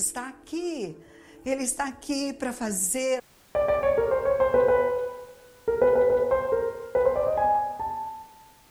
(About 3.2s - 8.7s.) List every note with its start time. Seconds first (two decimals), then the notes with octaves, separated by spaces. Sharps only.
3.55 D5
3.68 D5
3.83 C#5
3.98 A#4
4.11 C5
4.25 C#5
4.40 C5
4.54 B4
4.68 B4
5.68 A#4
5.82 B4
5.95 B4
6.10 B4
6.31 C5
6.52 A#4
6.95 B4
7.05 C5
7.16 D5
7.27 D#5
7.37 G#5
7.80 A5